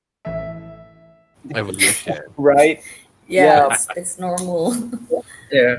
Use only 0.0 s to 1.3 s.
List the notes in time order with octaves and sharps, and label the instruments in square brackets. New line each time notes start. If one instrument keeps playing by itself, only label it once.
[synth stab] A1 A2 E3 A3 [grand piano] E5